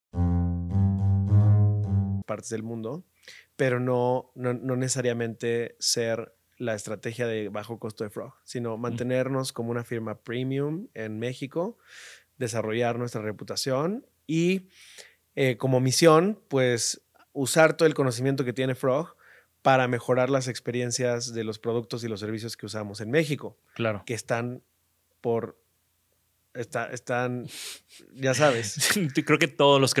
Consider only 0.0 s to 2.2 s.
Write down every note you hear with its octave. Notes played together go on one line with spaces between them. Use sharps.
F2
G2
G2
G#2
G2